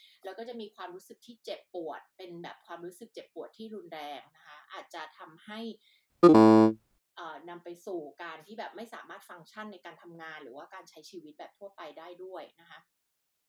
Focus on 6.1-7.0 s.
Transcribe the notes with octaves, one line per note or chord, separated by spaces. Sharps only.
F3
D#3
A2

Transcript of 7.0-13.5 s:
นำไปสู่การที่แบบไม่สามารถฟังก์ชันในการทำงาน หรือว่าการใช้ชีวิตแบบทั่วไปได้ด้วยนะคะ